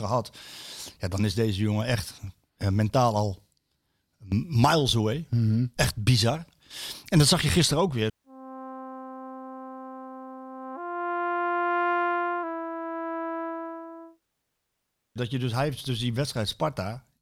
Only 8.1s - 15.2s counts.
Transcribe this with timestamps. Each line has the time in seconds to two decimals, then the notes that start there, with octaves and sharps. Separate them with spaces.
8.27 C4
10.77 F4
12.43 E4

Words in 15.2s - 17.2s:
Dat je dus, hij heeft dus die wedstrijd Sparta,